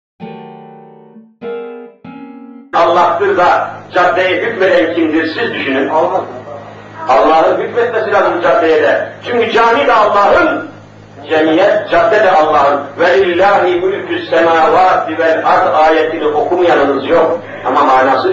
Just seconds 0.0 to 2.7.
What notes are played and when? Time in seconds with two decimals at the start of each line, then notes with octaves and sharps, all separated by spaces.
0.20 D#3 F#3 G3 A3 F#4 G5
1.41 G3 B3 G#4 A#4 C5 E5
2.04 A#3 C4 C#4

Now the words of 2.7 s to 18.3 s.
Allah'tır da caddeye hükmeden kimdir siz düşünün. Allah. Allah'ın hükmetmesi lazım caddeye de. Çünkü cami de Allah'ın, cemiyet, cadde de Allah'ın. Mülkü semavati vel ard ayetini okumayanınız yok. Ama manası